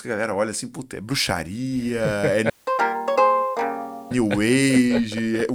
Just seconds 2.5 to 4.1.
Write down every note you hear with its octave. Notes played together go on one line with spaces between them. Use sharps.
C5
G3 A#3 F4 G4 A#4
C#5
G#4 C5
C#3 G3 A#3